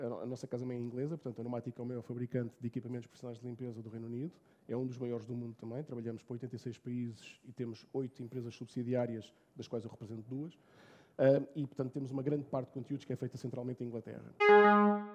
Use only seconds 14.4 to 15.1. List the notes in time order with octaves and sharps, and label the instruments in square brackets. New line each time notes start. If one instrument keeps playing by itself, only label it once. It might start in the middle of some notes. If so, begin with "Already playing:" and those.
Already playing: [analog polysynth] G#4
G#3
G#3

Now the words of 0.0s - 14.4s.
a nossa casa-mãe é inglesa, portanto, a Pneumática é o maior fabricante de equipamentos profissionais de limpeza do Reino Unido, é um dos maiores do mundo também, trabalhamos para 86 países e temos oito empresas subsidiárias, das quais eu represento duas. E, portanto, temos uma grande parte de conteúdos que é feita centralmente em Inglaterra.